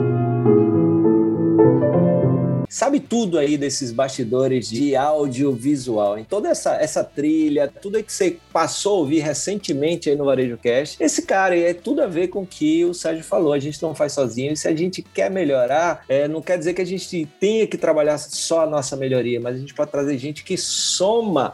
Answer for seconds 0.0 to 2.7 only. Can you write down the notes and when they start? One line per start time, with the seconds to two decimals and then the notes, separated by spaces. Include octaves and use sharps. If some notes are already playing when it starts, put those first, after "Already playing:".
Already playing: B2 F4 G#4
0.45 A2 G#4
0.74 E3
1.04 A2 A4
1.34 E3
1.59 A4
1.64 C3 B4
1.81 D5
1.93 F3 C5
2.23 C3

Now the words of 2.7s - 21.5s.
sabe tudo aí desses bastidores de audiovisual, em toda essa, essa trilha, tudo que você passou a ouvir recentemente aí no Varejo Cast. Esse cara é tudo a ver com o que o Sérgio falou, a gente não faz sozinho, e se a gente quer melhorar, é, não quer dizer que a gente tenha que trabalhar só a nossa melhoria, mas a gente pode trazer gente que soma